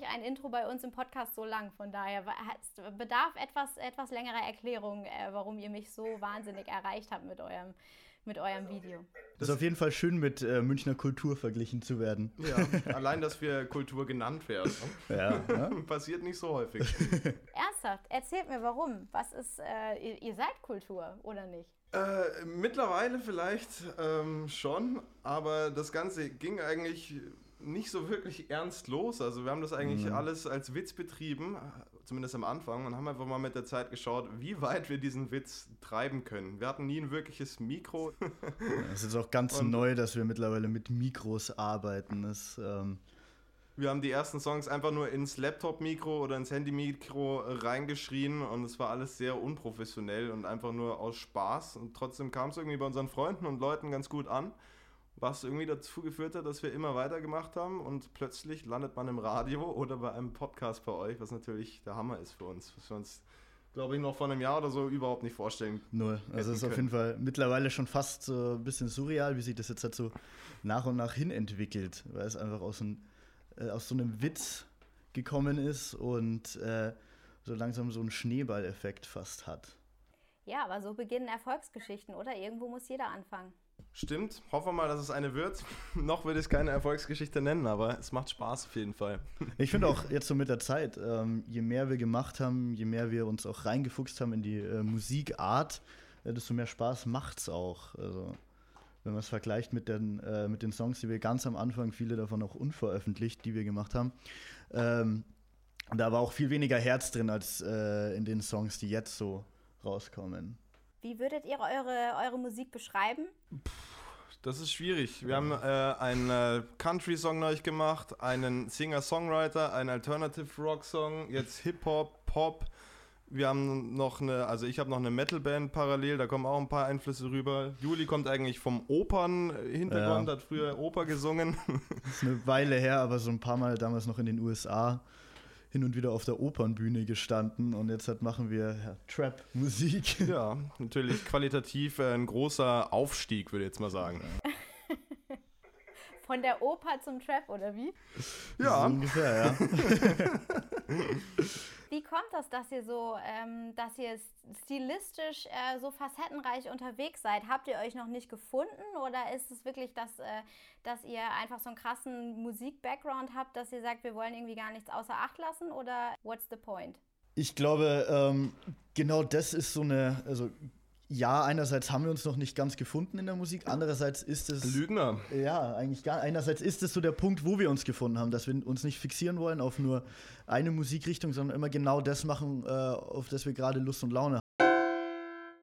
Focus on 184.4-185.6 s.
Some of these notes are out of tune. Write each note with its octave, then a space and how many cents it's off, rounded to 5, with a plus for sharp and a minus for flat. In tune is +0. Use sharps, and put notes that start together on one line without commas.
E4 +40 C5 -5 F#5 +25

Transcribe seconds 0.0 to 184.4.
ein Intro bei uns im Podcast so lang. Von daher bedarf etwas, etwas längerer Erklärung, äh, warum ihr mich so wahnsinnig erreicht habt mit eurem, mit eurem Video. Das ist auf jeden Fall schön, mit äh, Münchner Kultur verglichen zu werden. Ja, allein, dass wir Kultur genannt werden, Ja, ja. passiert nicht so häufig. Ernsthaft, erzählt mir warum. Was ist, äh, ihr, ihr seid Kultur oder nicht? Äh, mittlerweile vielleicht ähm, schon, aber das Ganze ging eigentlich nicht so wirklich ernst los. Also wir haben das eigentlich mhm. alles als Witz betrieben, zumindest am Anfang, und haben einfach mal mit der Zeit geschaut, wie weit wir diesen Witz treiben können. Wir hatten nie ein wirkliches Mikro. Es ist auch ganz und neu, dass wir mittlerweile mit Mikros arbeiten. Das, ähm wir haben die ersten Songs einfach nur ins Laptop-Mikro oder ins Handy-Mikro reingeschrien und es war alles sehr unprofessionell und einfach nur aus Spaß. Und trotzdem kam es irgendwie bei unseren Freunden und Leuten ganz gut an was irgendwie dazu geführt hat, dass wir immer weitergemacht haben und plötzlich landet man im Radio oder bei einem Podcast bei euch, was natürlich der Hammer ist für uns, was wir uns, glaube ich, noch vor einem Jahr oder so überhaupt nicht vorstellen. Null. Also es ist können. auf jeden Fall mittlerweile schon fast so ein bisschen surreal, wie sich das jetzt halt so nach und nach hin entwickelt, weil es einfach aus, ein, äh, aus so einem Witz gekommen ist und äh, so langsam so einen Schneeballeffekt fast hat. Ja, aber so beginnen Erfolgsgeschichten, oder? Irgendwo muss jeder anfangen. Stimmt, hoffen wir mal, dass es eine wird. Noch würde ich es keine Erfolgsgeschichte nennen, aber es macht Spaß auf jeden Fall. Ich finde auch jetzt so mit der Zeit, ähm, je mehr wir gemacht haben, je mehr wir uns auch reingefuchst haben in die äh, Musikart, äh, desto mehr Spaß macht es auch. Also, wenn man es vergleicht mit den, äh, mit den Songs, die wir ganz am Anfang, viele davon auch unveröffentlicht, die wir gemacht haben, ähm, da war auch viel weniger Herz drin als äh, in den Songs, die jetzt so rauskommen. Wie würdet ihr eure, eure Musik beschreiben? Das ist schwierig. Wir haben äh, einen äh, Country-Song neu gemacht, einen Singer-Songwriter, einen Alternative-Rock-Song, jetzt Hip-Hop, Pop. Wir haben noch eine, also ich habe noch eine Metal-Band parallel, da kommen auch ein paar Einflüsse rüber. Juli kommt eigentlich vom Opern-Hintergrund, ja. hat früher Oper gesungen. Das ist eine Weile her, aber so ein paar Mal damals noch in den USA hin und wieder auf der Opernbühne gestanden und jetzt halt machen wir ja, Trap-Musik. Ja, natürlich qualitativ äh, ein großer Aufstieg, würde ich jetzt mal sagen. Von der Oper zum Trap, oder wie? Ja. So ungefähr, ja. Wie kommt das, dass ihr so, ähm, dass ihr stilistisch äh, so facettenreich unterwegs seid? Habt ihr euch noch nicht gefunden oder ist es wirklich, dass, äh, dass ihr einfach so einen krassen Musik-Background habt, dass ihr sagt, wir wollen irgendwie gar nichts außer Acht lassen oder what's the point? Ich glaube, ähm, genau das ist so eine, also ja, einerseits haben wir uns noch nicht ganz gefunden in der Musik, andererseits ist es. Lügner. Ja, eigentlich gar. Einerseits ist es so der Punkt, wo wir uns gefunden haben, dass wir uns nicht fixieren wollen auf nur eine Musikrichtung, sondern immer genau das machen, äh, auf das wir gerade Lust und Laune